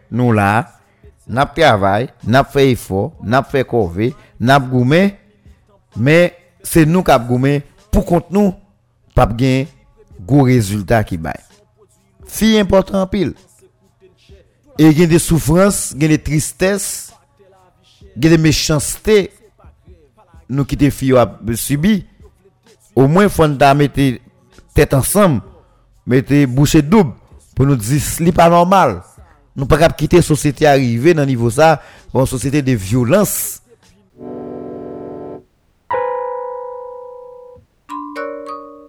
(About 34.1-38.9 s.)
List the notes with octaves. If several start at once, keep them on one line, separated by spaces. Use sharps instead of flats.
E2 G2 B2 D3
B4 C5 G#5 A#5 B5
D4 B5 C6
A#4 C#5 D5 C#6 E6 F#6
C#6 D#6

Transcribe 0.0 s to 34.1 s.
nou la, nap travay, nap fe ifo, nap fe kove, nap goume, men se nou kap goume pou kont nou pas gain gros résultat qui bail. Fille important en pile. Et il y a des souffrances, y a des tristesses, a des méchancetés nous qui te filles subi. Au moins faut nous mettre tête ensemble, mettre bouche double pour nous dire ce n'est pas normal. Nous pas quitter la société arriver dans niveau ça, une société de violence.